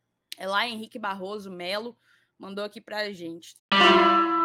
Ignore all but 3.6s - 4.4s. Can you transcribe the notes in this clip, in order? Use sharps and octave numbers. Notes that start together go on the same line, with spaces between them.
G3
E4 F4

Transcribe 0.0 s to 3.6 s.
Elai Henrique Barroso Melo mandou aqui para a gente.